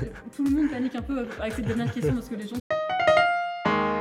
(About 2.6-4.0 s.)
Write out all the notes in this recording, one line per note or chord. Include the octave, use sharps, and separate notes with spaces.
D#5
F#5
F5
D#5
F5
D#2 D#3 G#3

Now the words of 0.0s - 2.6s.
Tout le monde panique un peu avec cette dernière question parce que les gens ne